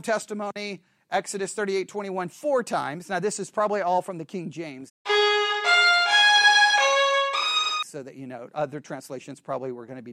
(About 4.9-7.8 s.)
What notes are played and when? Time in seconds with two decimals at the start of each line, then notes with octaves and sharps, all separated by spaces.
5.07 G#4
5.65 F5
6.08 G#5
6.80 C#5
7.34 D#6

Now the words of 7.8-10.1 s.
so that you know. Other translations probably were going to be